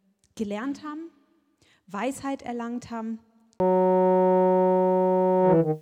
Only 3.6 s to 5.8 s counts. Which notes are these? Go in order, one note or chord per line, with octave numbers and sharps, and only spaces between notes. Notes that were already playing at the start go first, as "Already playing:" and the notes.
Already playing: F#3
E3
D#3